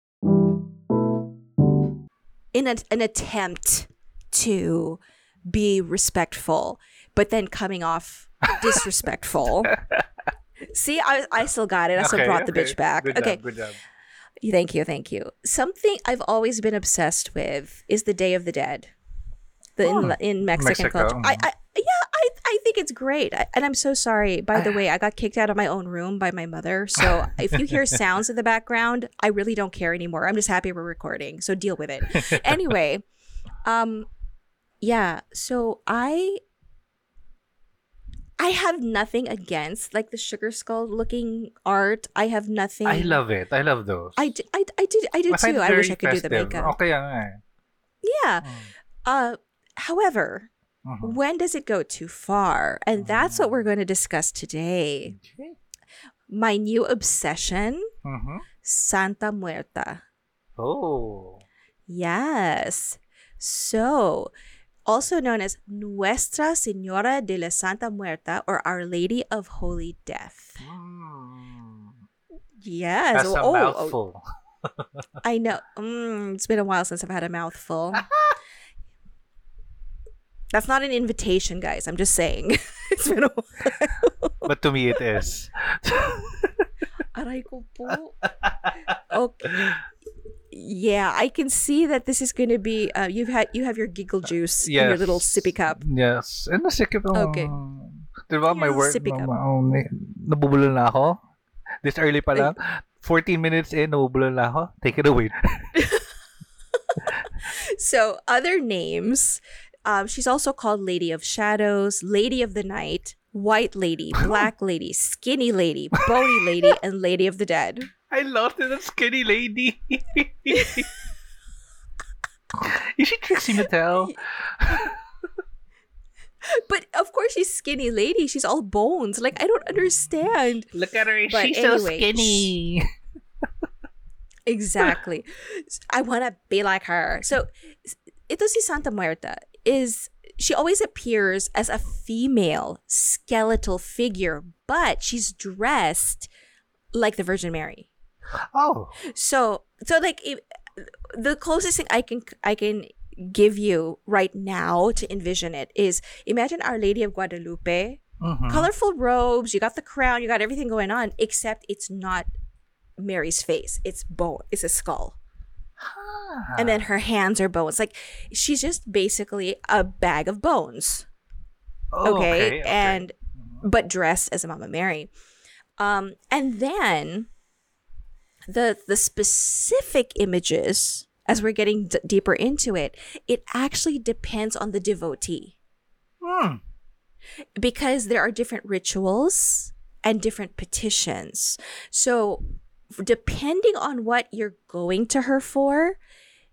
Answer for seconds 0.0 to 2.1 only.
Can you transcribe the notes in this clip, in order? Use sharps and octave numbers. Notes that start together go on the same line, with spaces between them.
G2 E3 G3
B2 A3 E4 B4
D2 D3 G3 B3